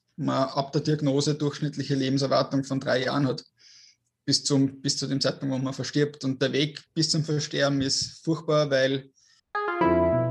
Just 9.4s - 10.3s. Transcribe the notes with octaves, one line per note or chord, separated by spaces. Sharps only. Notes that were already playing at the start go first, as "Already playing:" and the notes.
G#4
F4
F2 D3 F3 E4
B2